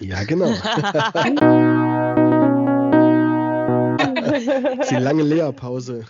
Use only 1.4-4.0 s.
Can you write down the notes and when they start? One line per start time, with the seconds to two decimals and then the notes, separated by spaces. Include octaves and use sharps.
1.41 B2 D#4
2.17 B2 D#4
2.32 D#4
2.42 C#4
2.67 C#4
2.92 B2 D#4
3.68 B2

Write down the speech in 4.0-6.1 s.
die lange Lehrpause.